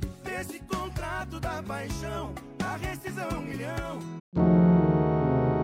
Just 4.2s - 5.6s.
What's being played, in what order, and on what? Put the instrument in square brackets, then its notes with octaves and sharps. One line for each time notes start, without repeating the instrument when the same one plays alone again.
[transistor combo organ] D#2 C#3 A3 D#4 F#4 [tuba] F3
[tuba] D#3
C3